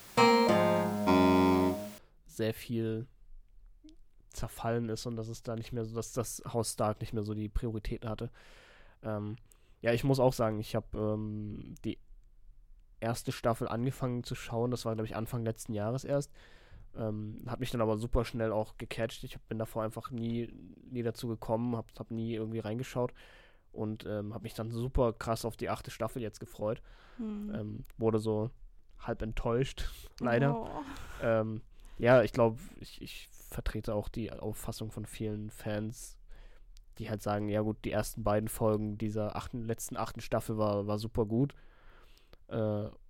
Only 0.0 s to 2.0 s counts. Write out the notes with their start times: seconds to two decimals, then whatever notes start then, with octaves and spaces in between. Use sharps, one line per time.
0.17 A#3 C4
0.48 G#2 F3
1.07 F#2